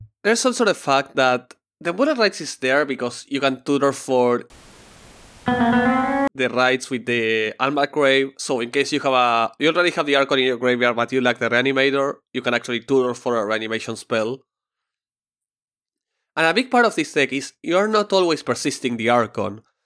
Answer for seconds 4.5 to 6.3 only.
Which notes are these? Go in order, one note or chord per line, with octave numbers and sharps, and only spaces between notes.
B3
A#3
B3
C4
C#4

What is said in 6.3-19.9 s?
the rights with the Unmarked Grave. So in case you have a you already have the Archon in your graveyard, but you lack the Reanimator, you can actually tutor for a reanimation spell. And a big part of this deck is you're not always persisting the Archon.